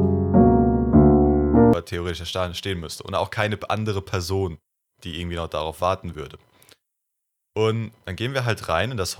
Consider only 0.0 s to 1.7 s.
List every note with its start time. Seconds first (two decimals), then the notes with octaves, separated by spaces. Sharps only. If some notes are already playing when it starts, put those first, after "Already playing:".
Already playing: F#2 C#3 G3
0.34 C#2 B2 F#3 A#3
0.93 D2 D3 A#3
1.53 A#2 A#3 D4 A#4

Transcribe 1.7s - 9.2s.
er theoretisch stehen müsste. Und auch keine andere Person, die irgendwie noch darauf warten würde. Und dann gehen wir halt rein in das